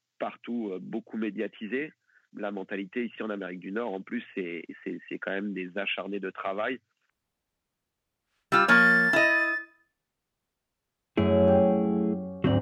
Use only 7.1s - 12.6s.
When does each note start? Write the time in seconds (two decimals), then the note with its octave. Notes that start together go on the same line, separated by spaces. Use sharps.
8.52 G3 F4 E6
8.68 F3 A#3 C#5 A6
9.13 E4 D#5
11.17 F#2 A3 E4 G#4
11.48 G4
12.44 D2 G#2 F#3 C4 D5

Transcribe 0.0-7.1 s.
partout beaucoup médiatisé. La mentalité ici en Amérique du Nord, en plus, c'est quand même des acharnés de travail.